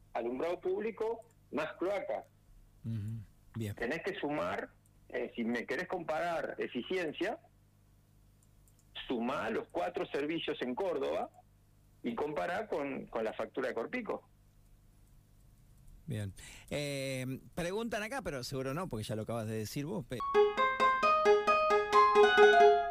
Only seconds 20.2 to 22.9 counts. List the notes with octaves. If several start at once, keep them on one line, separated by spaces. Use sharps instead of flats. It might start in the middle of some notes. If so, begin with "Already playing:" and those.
Already playing: C#6
G#4
C5
C5
D#5
G#4
D#5
G#4
G#4 C6
G#4
F#5
G#4
F#5
F5
G#4